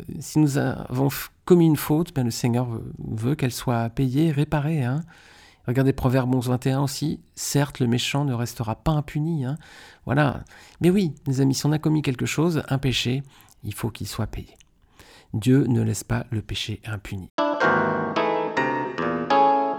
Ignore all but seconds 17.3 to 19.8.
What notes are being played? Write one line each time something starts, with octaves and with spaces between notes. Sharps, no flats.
D4 E4
G#1 D#2 E3 F#4 A#4 C5
E3 A3 D#4 E4 G#4
D2 C3 A#5
E2 A#2
A3 C#4 E4 G#4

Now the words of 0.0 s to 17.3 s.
si nous avons commis une faute, ben le Seigneur veut qu'elle soit payée, réparée. Hein. Regardez Proverbe 11, 21 aussi. Certes, le méchant ne restera pas impuni. Hein. Voilà. Mais oui, les amis, si on a commis quelque chose, un péché, il faut qu'il soit payé. Dieu ne laisse pas le péché impuni.